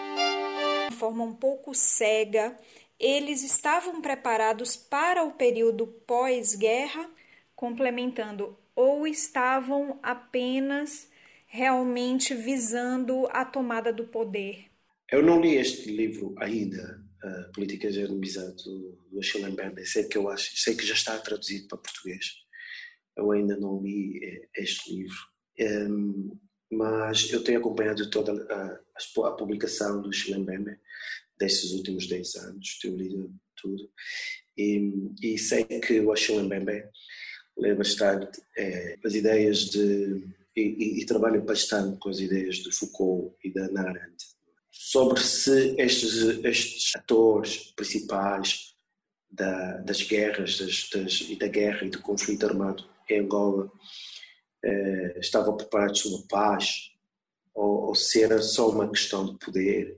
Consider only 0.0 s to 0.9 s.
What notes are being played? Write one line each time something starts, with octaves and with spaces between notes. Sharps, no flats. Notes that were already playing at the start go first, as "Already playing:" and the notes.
Already playing: D4 G4
F5
D5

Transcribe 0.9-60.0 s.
forma um pouco cega, eles estavam preparados para o período pós-guerra, complementando, ou estavam apenas realmente visando a tomada do poder? Eu não li este livro ainda, uh, Políticas de Amizade, do, do Mbembe. Sei que, eu acho, sei que já está traduzido para português. Eu ainda não li eh, este livro. Um, ehm, mas eu tenho acompanhado toda a, a publicação do Mbembe destes últimos 10 anos, tenho lido tudo, e, e sei que o Achille Mbembe lê bastante é, as ideias de, e, e, e, trabalha bastante com as ideias de Foucault e da Hannah sobre se estes, estes atores principais da, das guerras das, das, e da guerra e do conflito armado em Angola eh, estavam preparados para paz ou, ou se era só uma questão de poder?